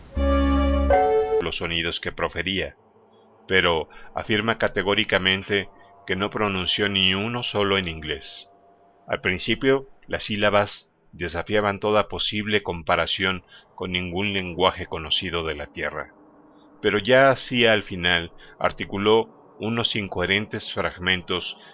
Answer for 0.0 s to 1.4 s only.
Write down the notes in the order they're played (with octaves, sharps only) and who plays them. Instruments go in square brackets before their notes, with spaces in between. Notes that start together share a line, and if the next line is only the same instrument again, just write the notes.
[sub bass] C#2 [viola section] C#4 D5
[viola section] A4 [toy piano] C#5 F#5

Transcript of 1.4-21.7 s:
los sonidos que profería, pero afirma categóricamente que no pronunció ni uno solo en inglés. Al principio, las sílabas desafiaban toda posible comparación con ningún lenguaje conocido de la Tierra. Pero ya hacía al final articuló unos incoherentes fragmentos